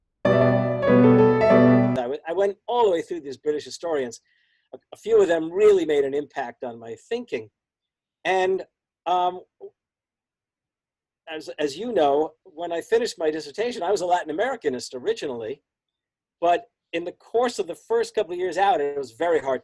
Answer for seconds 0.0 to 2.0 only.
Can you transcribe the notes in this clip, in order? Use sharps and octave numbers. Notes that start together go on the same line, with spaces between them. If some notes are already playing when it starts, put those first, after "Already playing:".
B2 G3 B3 D5
E5
D5
C#5
B2 G3 B3 B4
A4
A4
E5
B2 G3 B3 D5